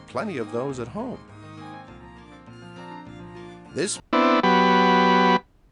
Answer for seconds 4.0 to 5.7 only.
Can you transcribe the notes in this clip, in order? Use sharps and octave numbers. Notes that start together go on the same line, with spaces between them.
B3 C4 D4 E4
F#3 B3 G4 B5